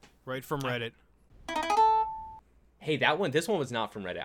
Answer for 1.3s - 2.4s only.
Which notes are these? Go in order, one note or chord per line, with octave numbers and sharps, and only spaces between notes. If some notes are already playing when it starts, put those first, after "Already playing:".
E4
D#4
E4
G#4
A4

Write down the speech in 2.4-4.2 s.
Hey, that one, this one was not from Reddit.